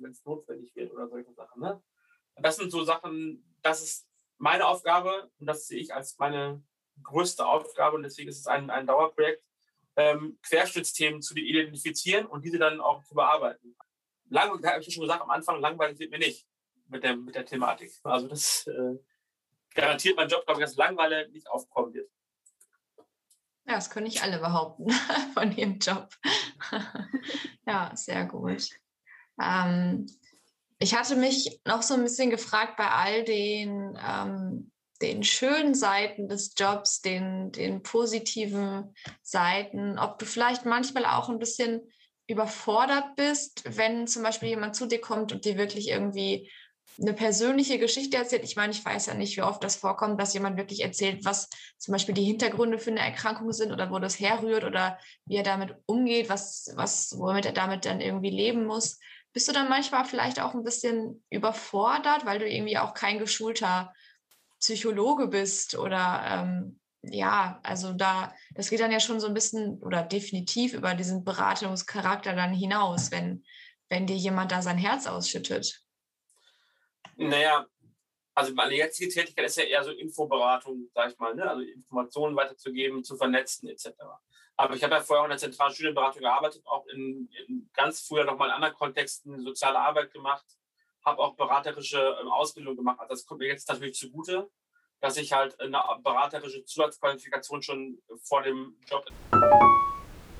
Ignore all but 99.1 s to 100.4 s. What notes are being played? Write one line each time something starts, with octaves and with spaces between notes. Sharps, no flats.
E6
D5
G#5
C#6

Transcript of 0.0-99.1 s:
wenn es notwendig wird oder solche Sachen. Ne? Das sind so Sachen, das ist meine Aufgabe und das sehe ich als meine größte Aufgabe und deswegen ist es ein, ein Dauerprojekt, ähm, Querschnittsthemen zu identifizieren und diese dann auch zu bearbeiten. Lang, habe ich schon gesagt am Anfang, langweilig wird mir nicht mit der, mit der Thematik. Also das äh, garantiert mein Job, glaube ich, dass Langweile nicht aufkommen wird. Ja, das können nicht alle behaupten von ihrem Job. ja, sehr gut. Ähm, ich hatte mich noch so ein bisschen gefragt bei all den ähm, den schönen Seiten des Jobs, den, den positiven Seiten, ob du vielleicht manchmal auch ein bisschen überfordert bist, wenn zum Beispiel jemand zu dir kommt und dir wirklich irgendwie eine persönliche Geschichte erzählt. Ich meine, ich weiß ja nicht, wie oft das vorkommt, dass jemand wirklich erzählt, was zum Beispiel die Hintergründe für eine Erkrankung sind oder wo das herrührt oder wie er damit umgeht, was, was, womit er damit dann irgendwie leben muss. Bist du dann manchmal vielleicht auch ein bisschen überfordert, weil du irgendwie auch kein geschulter Psychologe bist oder ähm, ja, also da, das geht dann ja schon so ein bisschen oder definitiv über diesen Beratungscharakter dann hinaus, wenn, wenn dir jemand da sein Herz ausschüttet. Naja, also meine jetzige Tätigkeit ist ja eher so Infoberatung, sag ich mal, ne? also Informationen weiterzugeben, zu vernetzen etc. Aber ich habe ja vorher auch in der zentralen Studienberatung gearbeitet, auch in, in ganz früher nochmal in anderen Kontexten soziale Arbeit gemacht habe auch beraterische ähm, Ausbildung gemacht. Also das kommt mir jetzt natürlich zugute, dass ich halt eine beraterische Zusatzqualifikation schon vor dem Job in